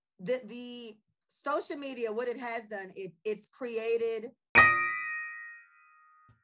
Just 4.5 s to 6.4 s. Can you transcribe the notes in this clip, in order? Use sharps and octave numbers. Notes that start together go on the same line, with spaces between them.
D#6 A#6 B6 D7 D#7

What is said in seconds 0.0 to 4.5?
that the social media, what it has done, it's it's created